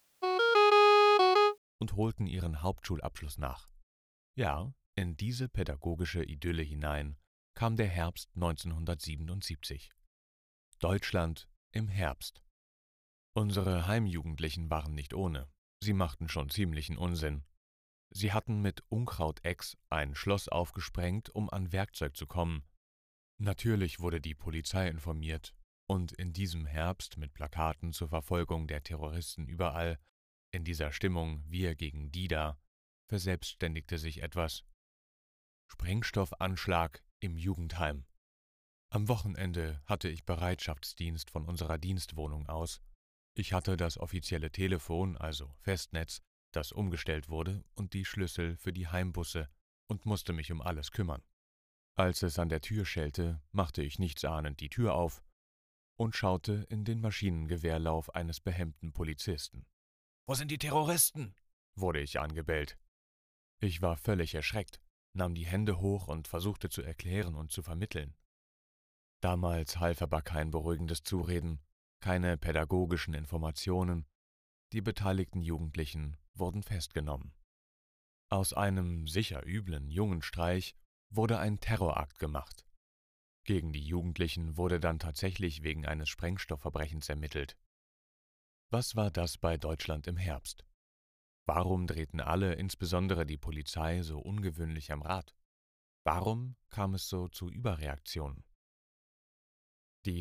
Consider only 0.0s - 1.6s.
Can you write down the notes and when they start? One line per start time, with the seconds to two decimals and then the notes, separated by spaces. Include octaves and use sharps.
0.23 F#4
0.39 A#4
0.55 G#4
0.71 G#4
1.19 F#4
1.35 G#4